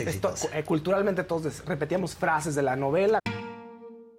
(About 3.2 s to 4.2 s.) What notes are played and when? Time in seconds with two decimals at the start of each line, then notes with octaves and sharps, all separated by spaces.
3.26 A#3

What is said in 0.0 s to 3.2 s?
esto, exitosa. eh, culturalmente todos repetíamos frases de la novela